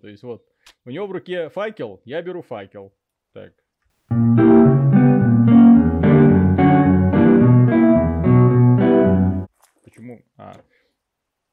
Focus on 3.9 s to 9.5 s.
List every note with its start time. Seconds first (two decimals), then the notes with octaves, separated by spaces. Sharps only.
4.11 A#2
4.38 A#3 E4 G4
4.65 C#3
4.93 G3 B3
5.21 A#2
5.48 A#3 C#4
5.76 E2
6.03 D3 G3 A#3 D4
6.30 F#2
6.58 D3 F#3 C#4 F#4
6.85 F#2
7.13 E3 G3 A#3 D4
7.41 B2
7.68 A#3 E4
7.95 E2
8.24 B2 F#3
8.51 B2
8.78 G3 B3 E4
9.05 F#2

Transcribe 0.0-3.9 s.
То есть вот, у него в руке факел, я беру факел. Так,